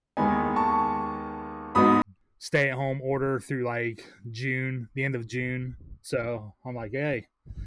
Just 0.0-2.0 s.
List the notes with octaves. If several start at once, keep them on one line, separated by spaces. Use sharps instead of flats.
D#2 D#3 G#3 B3 D#4 G#5 B5
A5 C#6
G#2 F#3 B3 D#4 B5 D#6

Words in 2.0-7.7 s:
stay at home order through like June, the end of June. So I'm like, hey,